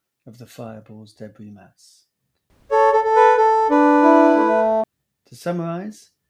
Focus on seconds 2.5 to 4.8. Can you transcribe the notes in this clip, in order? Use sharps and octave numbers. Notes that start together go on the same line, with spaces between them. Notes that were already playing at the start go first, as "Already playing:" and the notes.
A4 C#5
A4
A4
B4
A4
D4 B4
E4
A3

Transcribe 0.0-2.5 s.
of the fireball's debris mass.